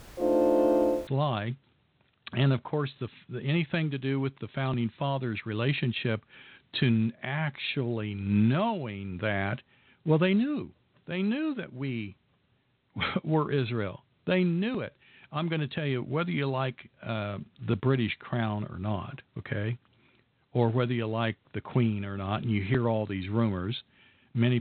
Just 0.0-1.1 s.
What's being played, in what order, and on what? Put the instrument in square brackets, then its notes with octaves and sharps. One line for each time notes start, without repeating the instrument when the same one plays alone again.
[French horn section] A3 D4 D#4 F4 C5